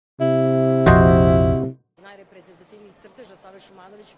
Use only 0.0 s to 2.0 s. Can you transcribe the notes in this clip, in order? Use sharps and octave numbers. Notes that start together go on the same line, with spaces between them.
C3 E4
A#1 F2 F3 F#4 C5 D#5